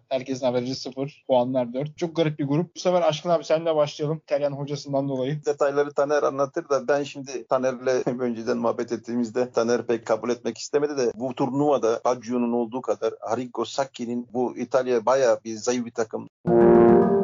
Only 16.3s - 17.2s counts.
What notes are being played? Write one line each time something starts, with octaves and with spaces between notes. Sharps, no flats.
A#2 F3
G3
A3
G3
G3